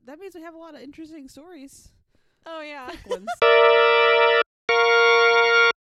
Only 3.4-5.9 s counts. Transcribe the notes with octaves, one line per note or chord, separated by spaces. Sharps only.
A#4 D5 E5
A#4 F5 C#6